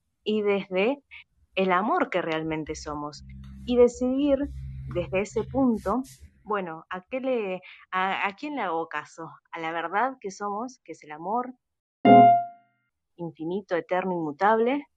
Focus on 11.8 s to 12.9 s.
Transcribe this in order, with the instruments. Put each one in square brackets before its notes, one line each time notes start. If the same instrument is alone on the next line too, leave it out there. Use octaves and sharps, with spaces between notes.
[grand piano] B2 G#3 C4 F5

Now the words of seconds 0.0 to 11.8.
y desde el amor que realmente somos. Y decidir desde ese punto, bueno, ¿a, qué le, a, a quién le hago caso? ¿A la verdad que somos, que es el amor